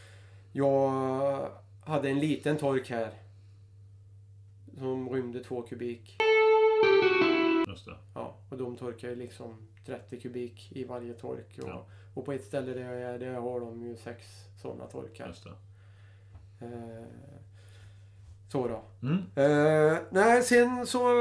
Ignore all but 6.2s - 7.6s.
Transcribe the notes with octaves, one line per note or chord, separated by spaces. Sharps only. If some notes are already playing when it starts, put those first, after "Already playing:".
Already playing: A4
G4
F#4
E4